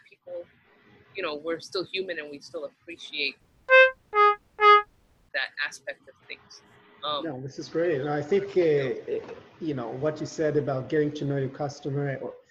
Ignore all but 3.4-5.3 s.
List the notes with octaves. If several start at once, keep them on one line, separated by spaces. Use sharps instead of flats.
C5
G#4
G#4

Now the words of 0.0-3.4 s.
people, you know, we're still human and we still appreciate